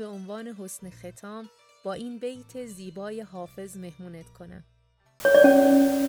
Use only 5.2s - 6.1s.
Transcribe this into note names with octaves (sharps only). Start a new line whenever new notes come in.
C#5
D5
C#4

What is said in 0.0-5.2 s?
به عنوان حسن ختام با این بیت زیبای حافظ مهمونت کنم.